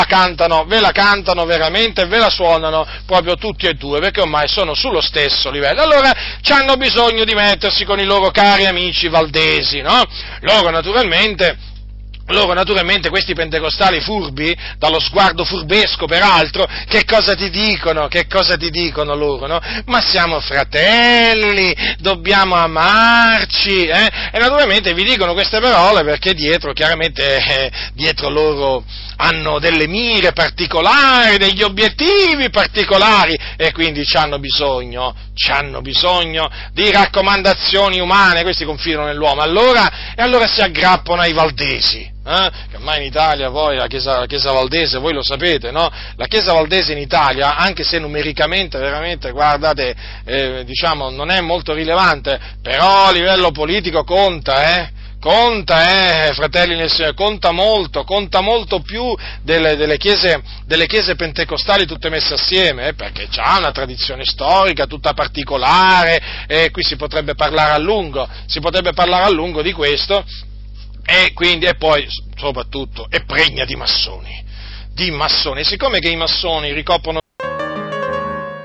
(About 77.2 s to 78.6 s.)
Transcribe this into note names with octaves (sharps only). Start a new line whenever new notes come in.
C5
D#2 C#5
D#3 D5
G#3 D5
G#3 C#5
C5
D#2
C#5
D#2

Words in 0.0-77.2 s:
cantano, ve la cantano veramente ve la suonano proprio tutti e due, perché ormai sono sullo stesso livello. Allora, hanno bisogno di mettersi con i loro cari amici valdesi, no? Loro naturalmente loro naturalmente questi pentecostali furbi, dallo sguardo furbesco peraltro, che cosa ti dicono? Che cosa ti dicono loro? No? Ma siamo fratelli, dobbiamo amarci, eh? E naturalmente vi dicono queste parole perché dietro, chiaramente, eh, dietro loro hanno delle mire particolari, degli obiettivi particolari e quindi hanno bisogno, hanno bisogno di raccomandazioni umane, questi confidano nell'uomo, allora, e allora si aggrappano ai valdesi eh? ormai in Italia poi la chiesa, la chiesa, Valdese, voi lo sapete, no? La Chiesa Valdese in Italia, anche se numericamente veramente, guardate, eh, diciamo, non è molto rilevante, però a livello politico conta, eh? Conta, eh, fratelli nel Signore, conta molto, conta molto più delle, delle, chiese, delle chiese, pentecostali tutte messe assieme, eh, perché ha una tradizione storica tutta particolare, e qui si potrebbe parlare a lungo, si potrebbe parlare a lungo di questo, e quindi, e poi, soprattutto, è pregna di massoni di massoni. Siccome che i massoni ricoprono